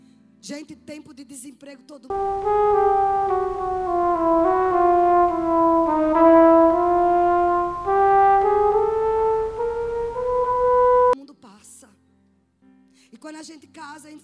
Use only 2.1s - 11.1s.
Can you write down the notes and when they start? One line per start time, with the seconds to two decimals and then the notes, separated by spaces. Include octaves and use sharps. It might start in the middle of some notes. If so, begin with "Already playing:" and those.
Already playing: G4
2.44 G#4
2.73 G4
3.29 F#4
3.59 F#4
3.87 F4
4.16 E4
4.45 F#4
4.73 F4
5.30 E4
5.87 D#4
6.15 E4
6.73 F4
7.87 G4
8.44 G#4
8.73 A4
9.59 A#4
10.16 B4
10.45 B4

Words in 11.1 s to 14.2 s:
mundo passa. E quando a gente casa, gente